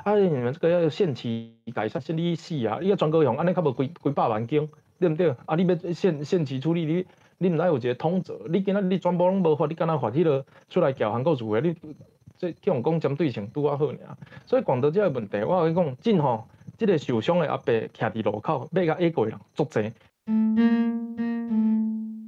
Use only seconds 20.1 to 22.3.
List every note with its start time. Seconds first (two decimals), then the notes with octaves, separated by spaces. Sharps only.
20.27 A3
20.57 A#3
21.18 A#3
21.49 A3